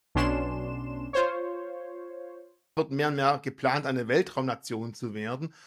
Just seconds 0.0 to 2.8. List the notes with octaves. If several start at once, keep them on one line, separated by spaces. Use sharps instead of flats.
B1 B2 C#4 D4 C6 E7
F4 C5 C#5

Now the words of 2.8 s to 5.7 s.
wird mehr und mehr geplant, eine Weltraumnation zu werden.